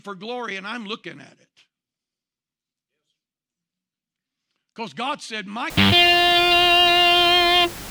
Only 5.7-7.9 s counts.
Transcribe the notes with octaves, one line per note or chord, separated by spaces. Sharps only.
G2
F4